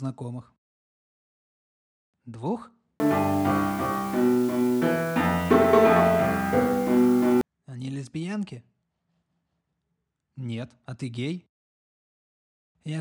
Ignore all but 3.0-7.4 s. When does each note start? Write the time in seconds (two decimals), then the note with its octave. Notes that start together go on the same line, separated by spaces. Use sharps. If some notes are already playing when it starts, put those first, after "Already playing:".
Already playing: D3 A3
3.11 G2
3.45 C2
3.79 C2
4.13 B2
4.49 B2
4.82 E3
5.16 F2
5.51 C3 A3
5.73 A3
5.85 F2
5.96 A3
6.19 C2
6.53 C2 B3
6.87 B2
7.22 B2